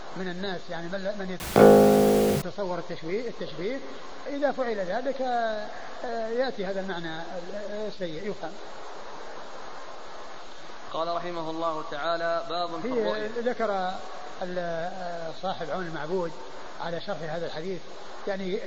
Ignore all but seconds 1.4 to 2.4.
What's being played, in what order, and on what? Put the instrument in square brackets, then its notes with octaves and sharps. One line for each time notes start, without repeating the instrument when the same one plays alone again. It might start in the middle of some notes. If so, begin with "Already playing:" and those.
[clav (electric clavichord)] G#1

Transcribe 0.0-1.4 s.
من الناس يعني من